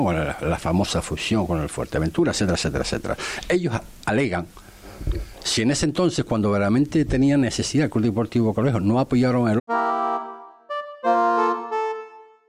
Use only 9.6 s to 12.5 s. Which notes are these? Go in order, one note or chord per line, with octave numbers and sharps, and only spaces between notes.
A#3 E4 G4 A#4
D5
A#3 F4 C5
A4
A4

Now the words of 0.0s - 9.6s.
o la, la famosa fusión con el Fuerteventura etcétera etcétera etcétera. Ellos alegan si en ese entonces, cuando realmente tenían necesidad el Club Deportivo Colegio, no apoyaron el